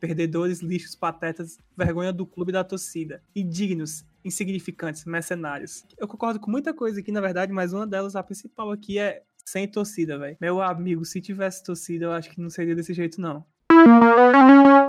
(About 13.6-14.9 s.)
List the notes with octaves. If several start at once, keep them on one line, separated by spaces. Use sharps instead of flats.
E4
A#3
A#3
B3
C#4
C4
C#4
C#4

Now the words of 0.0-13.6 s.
Perdedores, lixos, patetas, vergonha do clube da torcida. Indignos, insignificantes, mercenários. Eu concordo com muita coisa aqui, na verdade, mas uma delas, a principal aqui, é sem torcida, velho. Meu amigo, se tivesse torcida, eu acho que não seria desse jeito, não.